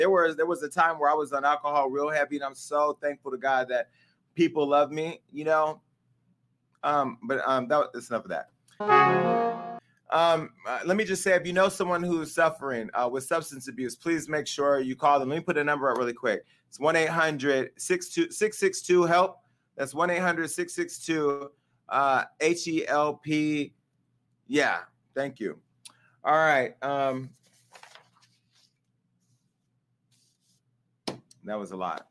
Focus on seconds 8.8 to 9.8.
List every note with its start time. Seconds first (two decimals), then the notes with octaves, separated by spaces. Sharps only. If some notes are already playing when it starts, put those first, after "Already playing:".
Already playing: G#3
8.89 C#3 F#4 G#4
9.06 F3
9.22 A#3